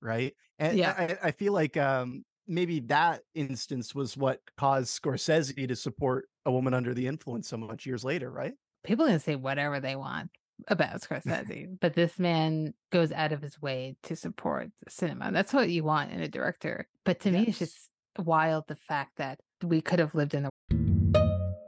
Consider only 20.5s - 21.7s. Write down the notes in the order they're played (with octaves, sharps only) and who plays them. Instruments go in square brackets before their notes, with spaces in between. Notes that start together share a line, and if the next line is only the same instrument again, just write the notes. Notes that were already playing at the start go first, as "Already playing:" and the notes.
[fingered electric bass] D#2 A2
[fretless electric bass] F#2
[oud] D#5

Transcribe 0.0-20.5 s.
right?" And Yeah. I, I feel like um, maybe that instance was what caused Scorsese to support A Woman Under the Influence so much years later, right? People can say whatever they want about Scorsese, but this man goes out of his way to support cinema. That's what you want in a director. But to me, it's just wild the fact that we could have lived in a